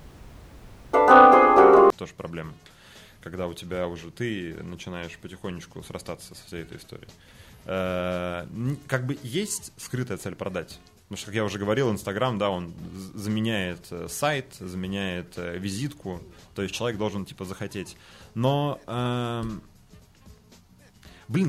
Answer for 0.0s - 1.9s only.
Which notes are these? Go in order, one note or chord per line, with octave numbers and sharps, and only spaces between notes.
D4 A4 B4 F5
B3 C4 D4
F4 G#4 C5 C6
G3 A#3 C#4 F#4
G#3 F4